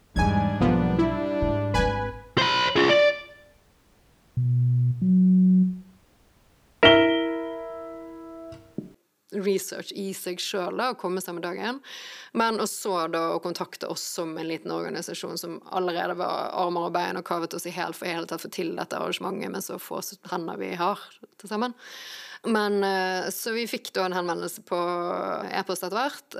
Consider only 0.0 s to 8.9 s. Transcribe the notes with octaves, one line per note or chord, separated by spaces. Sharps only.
E2 G#2 E3 G3 D4 G#5 G#6
B1 F3 G3 A#3 B3
E4
G#2
G#1 C4 B4 G#5
C5 B5
F4 G#4
D5
B2
F#3
E4 A#4 E5 G7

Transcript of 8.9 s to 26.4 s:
research i seg sjøl, å komme samme dagen. Men og så da å kontakte oss som en liten organisasjon som allerede var armer og bein og kavet oss i hæl for i hele tatt å få til dette arrangementet med så få hender vi har til sammen. Men eh, Så vi fikk da en henvendelse på e-post etter hvert.